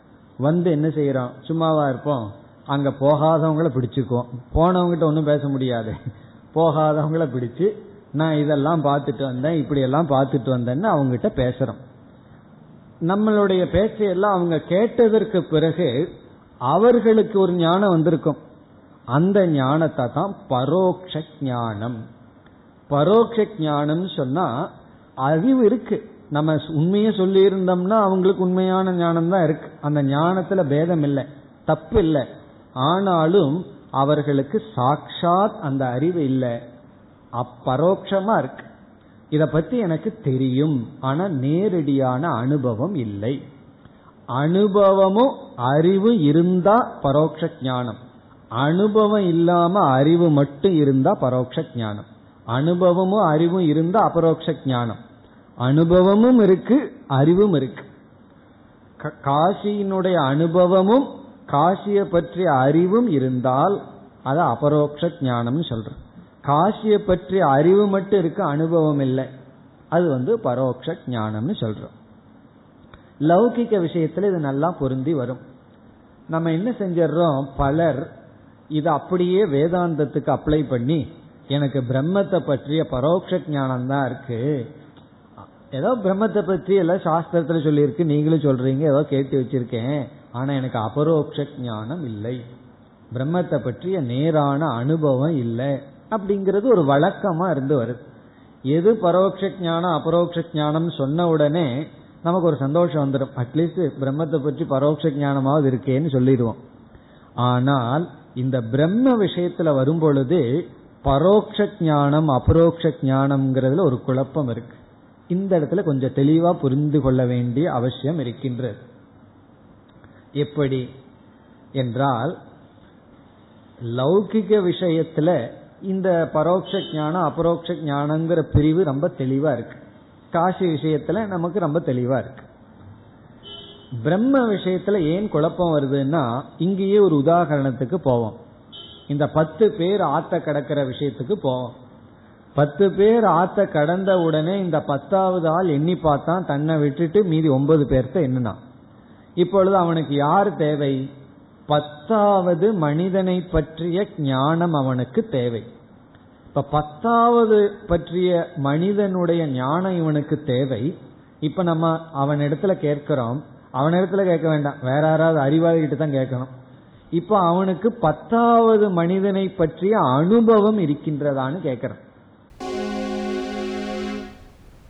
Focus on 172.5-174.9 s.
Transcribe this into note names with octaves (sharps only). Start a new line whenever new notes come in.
G#3 C4 F#4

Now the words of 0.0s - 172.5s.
வந்து என்ன செய்யறோம் சும்மாவா இருப்போம். அங்க போகாதவங்களை பிடிச்சுக்குவோம். போனவங்ககிட்ட ஒன்றும் பேச முடியாது. போகாதவங்கள பிடிச்சு நான் இதெல்லாம் பார்த்துட்டு வந்தேன் இப்படி எல்லாம் பார்த்துட்டு வந்தேன்னு அவங்ககிட்ட பேசுறோம். நம்மளுடைய பேச்சையெல்லாம் அவங்க கேட்டதற்கு பிறகு அவர்களுக்கு ஒரு ஞானம் வந்திருக்கும். அந்த ஞானத்தை தான் பரோக்ஷ ஞானம். பரோக்ஷ ஞானம் சொன்னா அறிவு இருக்கு. நம்ம உண்மையை சொல்லி இருந்தோம்னா அவங்களுக்கு உண்மையான ஞானம் தான் இருக்கு. அந்த ஞானத்துல பேதம் இல்லை தப்பு இல்லை. ஆனாலும் அவர்களுக்கு சாட்சாத் அந்த அறிவு இல்லை. அப்பரோட்சமா இருக்கு. இத பத்தி எனக்கு தெரியும். ஆனா நேரடியான அனுபவம் இல்லை. அனுபவமும் அறிவு இருந்தா பரோட்ச ஞானம். அனுபவம் இல்லாம அறிவு மட்டும் இருந்தா பரோட்ச ஞானம். அனுபவமும் அறிவும் இருந்தா அபரோக்ஷ ஞானம். அனுபவமும் இருக்கு அறிவும் இருக்கு. காசியினுடைய அனுபவமும் காசியை பற்றிய அறிவும் இருந்தால் அது அபரோக்ஷ ஞானம் சொல்றோம் காசியை பற்றிய அறிவு மட்டும் இருக்கு அனுபவம் இல்லை. அது வந்து பரோட்ச ஞானம்னு சொல்றோம். லௌகிக்க விஷயத்துல இது நல்லா பொருந்தி வரும். நம்ம என்ன செஞ்சிடறோம்? பலர் இதை அப்படியே வேதாந்தத்துக்கு அப்ளை பண்ணி எனக்கு பிரம்மத்தை பற்றிய பரோட்ச ஞானம் தான் இருக்கு. ஏதோ பிரம்மத்தை பற்றி எல்லாம் சாஸ்திரத்துல சொல்லியிருக்கு. நீங்களும் சொல்றீங்க ஏதோ கேட்டு வச்சிருக்கேன். ஆனா எனக்கு அபரோக்ஷ ஞானம் இல்லை. பிரம்மத்தை பற்றிய நேரான அனுபவம் இல்லை. அப்படிங்கிறது ஒரு வழக்கமா இருந்து வருது. எது பரோட்ச ஞானம் அபரோக்ஷ ஞானம் சொன்ன உடனே நமக்கு ஒரு சந்தோஷம் வந்துடும் அட்லீஸ்ட் பிரம்மத்தை பற்றி பரோட்ச ஞானமாவது இருக்கேன்னு சொல்லிடுவோம். ஆனால் இந்த பிரம்ம விஷயத்துல வரும் பொழுது பரோட்ச ஞானம் அபரோக்ஷ ஞானம்ங்கிறதுல ஒரு குழப்பம் இருக்கு. இந்த இடத்துல கொஞ்சம் தெளிவா புரிந்து கொள்ள வேண்டிய அவசியம் இருக்கின்றது. எப்படி? என்றால் லௌகிக விஷயத்துல இந்த பரோட்ச ஞானம் அபரோக்ஷ ஞானங்கிற பிரிவு ரொம்ப தெளிவா இருக்கு. காசி விஷயத்துல நமக்கு ரொம்ப தெளிவா இருக்கு. பிரம்ம விஷயத்துல ஏன் குழப்பம் வருதுன்னா இங்கேயே ஒரு உதாகரணத்துக்கு போவோம். இந்த பத்து பேர் ஆத்த கடக்கிற விஷயத்துக்கு போவோம். பத்து பேர் ஆத்த கடந்த உடனே இந்த பத்தாவது ஆள் எண்ணி பார்த்தான் தன்னை விட்டுட்டு மீதி ஒன்பது பேர்த்த என்னன்னா இப்பொழுது அவனுக்கு யார் தேவை? பத்தாவது மனிதனை பற்றிய ஞானம் அவனுக்கு தேவை. இப்ப பத்தாவது பற்றிய மனிதனுடைய ஞானம் இவனுக்கு தேவை. இப்ப நம்ம அவன் இடத்துல கேட்கிறோம். அவன் இடத்துல கேட்க வேண்டாம். வேற யாராவது அறிவாளிகிட்ட தான் கேட்கணும். இப்ப அவனுக்கு பத்தாவது மனிதனை பற்றிய அனுபவம் இருக்கின்றதான்னு கேட்கிறான்